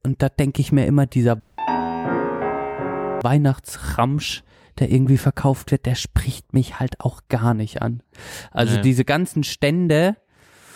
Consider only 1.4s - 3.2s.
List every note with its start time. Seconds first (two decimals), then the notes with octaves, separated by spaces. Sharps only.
1.58 A5
1.67 E2 A#5
2.05 C#3 F3 A#3
2.41 C#2
2.78 C#3 F#3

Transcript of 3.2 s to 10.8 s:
Weihnachtsramsch, der irgendwie verkauft wird, der spricht mich halt auch gar nicht an. Also Nee. diese ganzen Stände,